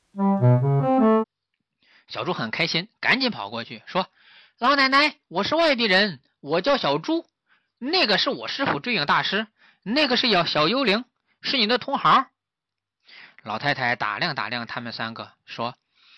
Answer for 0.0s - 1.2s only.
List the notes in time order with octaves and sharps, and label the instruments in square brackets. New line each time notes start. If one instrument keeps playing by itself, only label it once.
[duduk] G3
B2
C#3
C4
A3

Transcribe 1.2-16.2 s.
小猪很开心，赶紧跑过去说：“老奶奶，我是外地人，我叫小猪。那个是我师傅追影大师，那个是小小幽灵，是你的同行。”老太太打量打量他们三个，说